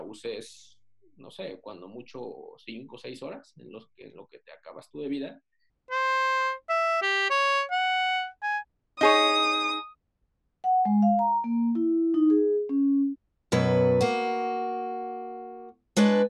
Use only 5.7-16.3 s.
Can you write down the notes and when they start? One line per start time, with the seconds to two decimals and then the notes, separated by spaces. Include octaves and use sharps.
5.91 C5
6.69 E5
7.02 G4
7.30 C#5
7.71 F#5
8.43 G#5
9.01 D#4 G#4 C#5 D#6
10.64 F#5
10.85 G#3
11.02 F5
11.19 A#5
11.44 A#3
11.75 E4
12.14 D#4
12.30 G#4
12.69 C#4
13.52 F#2 B2 F#3 B4
14.01 A#3 F#4
15.97 G#3 D4 B4 C#5